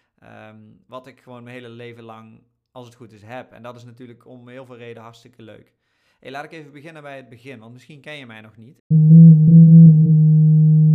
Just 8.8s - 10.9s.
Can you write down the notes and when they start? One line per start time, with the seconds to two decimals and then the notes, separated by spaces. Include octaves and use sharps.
8.90 D#3
9.10 E3
9.29 D#3
9.48 E3
9.67 E3
9.86 D#3
10.05 D#3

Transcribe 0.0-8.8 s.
Um, wat ik gewoon mijn hele leven lang, als het goed is, heb. En dat is natuurlijk om heel veel redenen hartstikke leuk. Hey, laat ik even beginnen bij het begin, want misschien ken je mij nog niet.